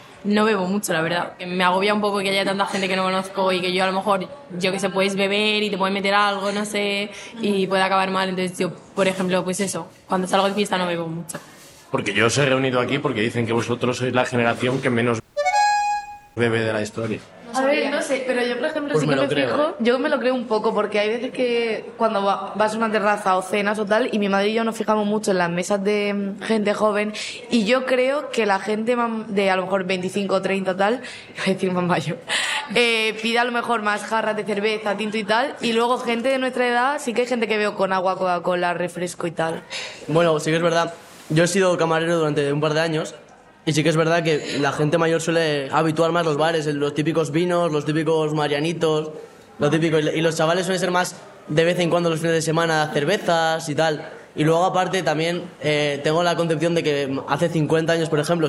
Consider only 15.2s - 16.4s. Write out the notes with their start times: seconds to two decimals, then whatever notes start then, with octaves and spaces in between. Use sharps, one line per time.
15.37 D5
15.44 F#5
15.52 G#5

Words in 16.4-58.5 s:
bebe de la historia. A ver, no sé, pero yo por ejemplo Pues sí me que lo me creo, fijo, ¿eh? yo me lo creo un poco porque hay veces que cuando va- vas a una terraza o cenas o tal y mi madre y yo nos fijamos mucho en las mesas de mm, gente joven y yo creo que la gente de a lo mejor 25 o 30 tal, iba a decir más mayor, eh, pide a lo mejor más jarras de cerveza, tinto y tal y luego gente de nuestra edad sí que hay gente que veo con agua, Coca-Cola, refresco y tal. Bueno, sí que es verdad. Yo he sido camarero durante un par de años y sí que es verdad que la gente mayor suele habituar más los bares, los típicos vinos, los típicos marianitos, lo típico. Y y los chavales suelen ser más de vez en cuando los fines de semana cervezas y tal. Y luego aparte también eh, tengo la concepción de que hace 50 años, por ejemplo,